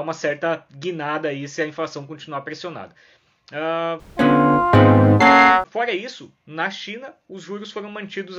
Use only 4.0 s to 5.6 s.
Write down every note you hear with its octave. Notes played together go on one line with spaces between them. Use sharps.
D3 B3 C#4 F4
G#2 D#3 B3 C4
F#3 A#3 C#4 A4 C7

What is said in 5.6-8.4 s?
fora isso, na China, os juros foram mantidos